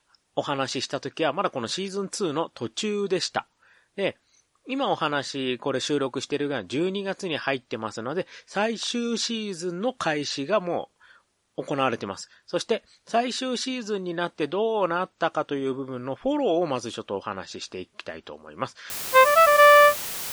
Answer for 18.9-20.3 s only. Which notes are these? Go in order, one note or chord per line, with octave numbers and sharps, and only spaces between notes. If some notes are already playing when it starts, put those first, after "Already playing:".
C5
D5
E5
D5
D5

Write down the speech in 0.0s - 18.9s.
お話しした時はまだこのシーズン2の途中でした。で、今お話、これ収録してるが12月に入ってますので、最終シーズンの開始がも う行われてます。そして、最終シーズンになってどうなったかという部分のフォローをまずちょっとお話ししていきたいと思います。